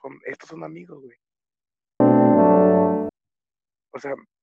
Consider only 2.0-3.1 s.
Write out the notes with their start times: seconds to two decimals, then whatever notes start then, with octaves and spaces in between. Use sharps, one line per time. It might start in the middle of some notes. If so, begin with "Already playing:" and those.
Already playing: B2 A3 C4 D4
2.33 G2 F#3 A3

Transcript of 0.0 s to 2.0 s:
son, estos son amigos, güey.